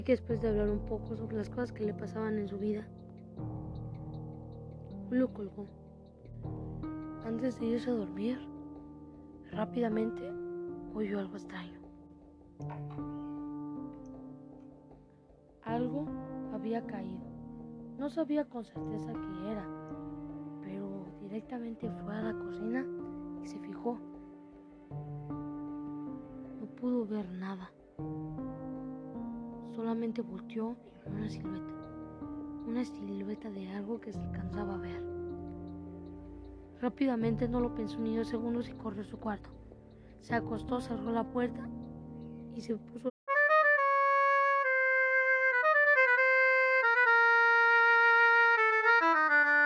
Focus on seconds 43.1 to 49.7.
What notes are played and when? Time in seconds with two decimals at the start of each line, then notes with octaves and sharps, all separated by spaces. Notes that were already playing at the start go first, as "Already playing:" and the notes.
43.29 C#5
43.35 D5
43.49 D#5
43.63 D5
43.78 C#5
44.64 C5
45.52 B4
45.63 D#5
45.74 D5
45.85 D5
45.96 C5
46.06 B4
46.17 C5
46.83 A#4
46.95 B4
47.06 A#4
48.57 A4
48.71 A4
48.82 A4
48.85 A#4
49.01 E4
49.14 D#4
49.29 D4
49.44 D4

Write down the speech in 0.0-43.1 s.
que después de hablar un poco sobre las cosas que le pasaban en su vida, Julio colgó. Antes de irse a dormir, rápidamente oyó algo extraño. Algo había caído. No sabía con certeza qué era, pero directamente fue a la cocina y se fijó. No pudo ver nada. Solamente volteó una silueta. Una silueta de algo que se alcanzaba a ver. Rápidamente no lo pensó ni dos segundos y corrió a su cuarto. Se acostó, cerró la puerta y se puso